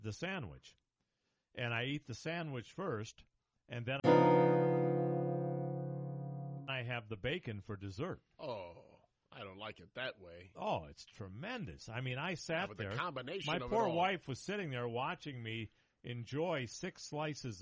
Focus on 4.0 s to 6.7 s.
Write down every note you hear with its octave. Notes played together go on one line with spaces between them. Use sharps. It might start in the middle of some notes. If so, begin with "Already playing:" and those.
C#3 F3 B3 D4 D#4 B4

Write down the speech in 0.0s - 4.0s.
the sandwich, and I eat the sandwich first, and then